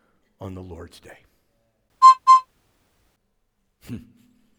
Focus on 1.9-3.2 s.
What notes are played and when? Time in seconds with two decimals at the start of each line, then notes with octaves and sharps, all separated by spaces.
2.02 C6
2.27 C6